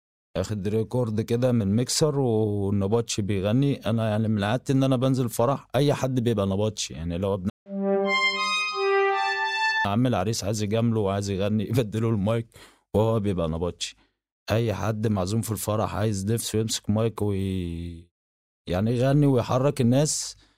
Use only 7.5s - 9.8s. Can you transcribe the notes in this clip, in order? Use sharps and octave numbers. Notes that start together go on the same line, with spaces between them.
G3
C6
D#6
G4
A5
A5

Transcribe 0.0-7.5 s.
آخد record كده من ميكسر والنبطشي بيغني. أنا يعني من عادتي إن أنا بنزل فرح أي حد بيبقى نبطشي يعني لو ابن